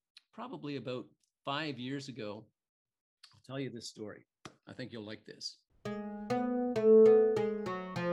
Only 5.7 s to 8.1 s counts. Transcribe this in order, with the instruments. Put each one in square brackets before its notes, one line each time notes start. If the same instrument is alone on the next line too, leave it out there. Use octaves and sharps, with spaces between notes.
[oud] G#3
B3
A3
B3
G#3
F#3
F3